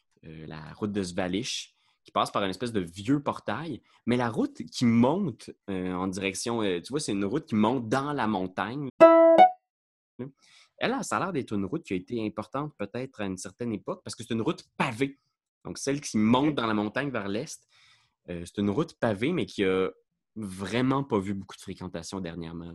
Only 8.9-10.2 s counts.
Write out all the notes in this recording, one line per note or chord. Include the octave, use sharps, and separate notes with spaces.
E4 E5
F#5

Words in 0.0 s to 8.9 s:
euh, la route de Svalish, qui passe par une espèce de vieux portail. Mais la route qui monte euh, en direction, euh, tu vois, c'est une route qui monte dans la montagne.